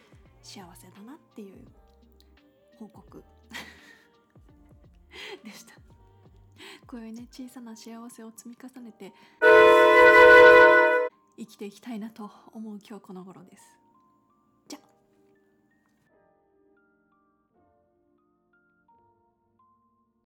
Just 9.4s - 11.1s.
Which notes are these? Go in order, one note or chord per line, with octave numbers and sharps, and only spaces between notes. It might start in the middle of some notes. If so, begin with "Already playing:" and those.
D#4 F4 A4 B4